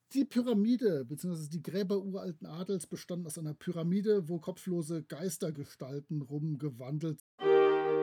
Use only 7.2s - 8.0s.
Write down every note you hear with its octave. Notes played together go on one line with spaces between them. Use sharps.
D#3 G4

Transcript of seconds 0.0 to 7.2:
Die Pyramide, beziehungsweise die Gräber uralten Adels bestanden aus einer Pyramide, wo kopflose Geistergestalten rumgewandelt